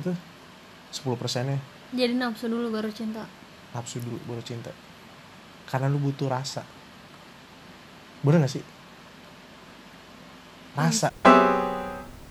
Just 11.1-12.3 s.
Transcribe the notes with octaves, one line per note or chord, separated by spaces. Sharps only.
F#3 B3 C4 G4 G#4 E5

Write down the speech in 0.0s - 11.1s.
tuh 10 persennya. Jadi nafsu dulu baru cinta? Nafsu dulu baru cinta. Karena lu butuh rasa. Bener gak sih? Rasa.